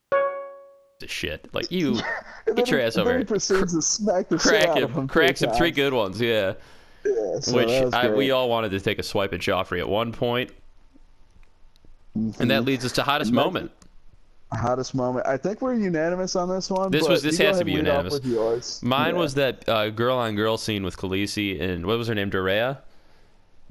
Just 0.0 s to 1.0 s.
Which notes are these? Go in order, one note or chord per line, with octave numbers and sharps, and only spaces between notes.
C#5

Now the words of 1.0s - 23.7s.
of shit. Like, you get your he- ass over he here. to smack the shit Crack out of him. him. Cracks him three good ones, yeah. Yeah, so Which I, we all wanted to take a swipe at Joffrey at one point. And Mm-hmm. that leads us to hottest And moment. hottest moment. I think we're unanimous on this one. This was- this has to be and unanimous. Mine Yeah. was that uh, girl on girl scene with Khaleesi and what was her name, Doreah?